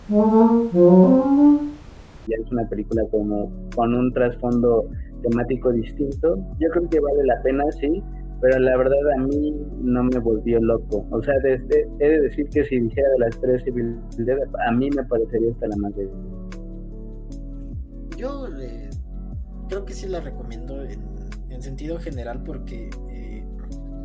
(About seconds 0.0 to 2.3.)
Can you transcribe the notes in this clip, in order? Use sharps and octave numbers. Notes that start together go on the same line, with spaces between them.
G#3
A3
A3
A#3
F3
F#3
C4
C#4
D4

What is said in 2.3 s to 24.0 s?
Ya es una película como con un trasfondo temático distinto. Yo creo que vale la pena, sí, pero la verdad a mí no me volvió loco. O sea, desde, he de decir que si dijera de las tres a mí me parecería esta la más débil yo eh, creo que sí la recomiendo en, sentido general porque eh,